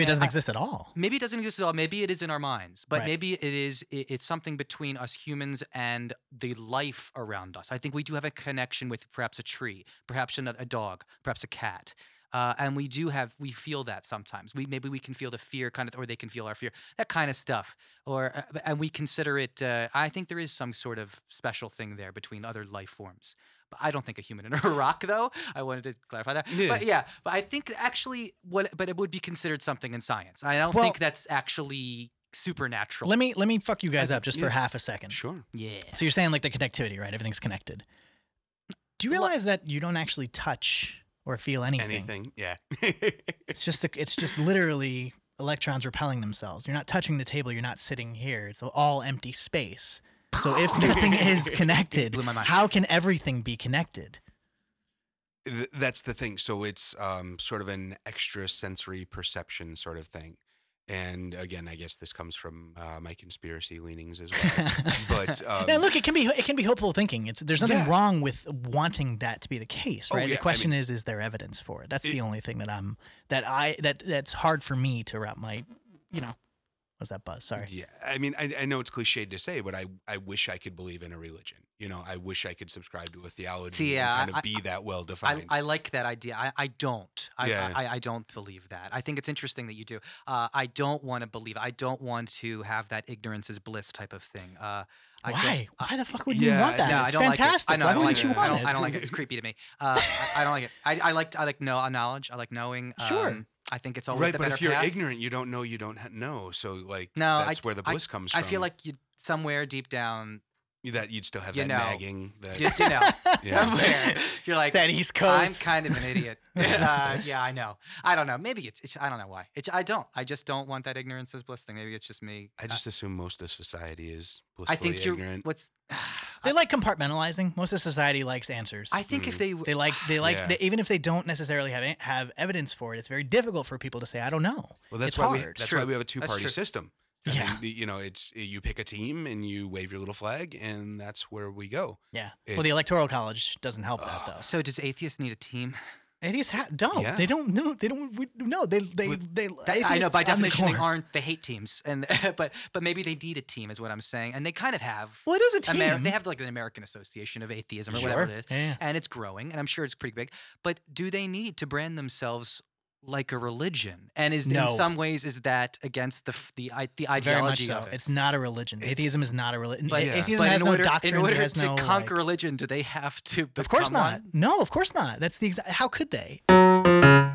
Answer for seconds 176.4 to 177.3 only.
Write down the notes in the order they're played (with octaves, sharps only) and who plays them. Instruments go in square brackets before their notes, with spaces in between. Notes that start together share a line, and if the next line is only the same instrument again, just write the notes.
[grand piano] F#3
F3
C#3